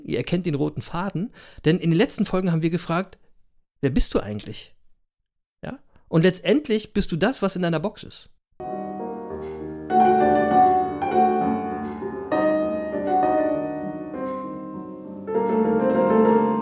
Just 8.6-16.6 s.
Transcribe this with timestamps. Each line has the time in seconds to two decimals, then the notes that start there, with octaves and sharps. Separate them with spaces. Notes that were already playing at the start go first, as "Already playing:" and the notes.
Already playing: F#2 D#3 C4 D#4 F#4 D#5 F#5
8.69 G3
8.99 A#3
9.30 D#2
9.60 D#3
9.90 A3 F#4 F#5
10.00 G5
10.05 F#4 F#5
10.20 D#2 D4 D5
10.35 D4 D5
10.51 F#2 F#4 F#5
10.81 D3
11.02 G5
11.11 A3 F#4 F#5
11.41 F#2
11.72 D2
12.02 C3
12.31 G3 D#4 D#5
12.62 D2
12.92 C2 D4 D5
13.07 F#4 F#5
13.22 C3 D#4 D#5
13.38 D4 D5
13.53 D#3
13.83 F#3
14.13 G2 C4 C5
14.44 D#3
14.74 F#3
15.04 G2
15.27 A4
15.34 G2 A#3 A#4
15.49 A3 A4
15.64 D#3 A#3 A#4
15.80 C4 C5
15.90 C5
15.95 G3 A#3 A#4
16.10 A3 A4
16.25 G2 A#3 A#4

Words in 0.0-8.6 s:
Ihr erkennt den roten Faden. Denn in den letzten Folgen haben wir gefragt, wer bist du eigentlich? Ja? Und letztendlich bist du das, was in deiner Box ist.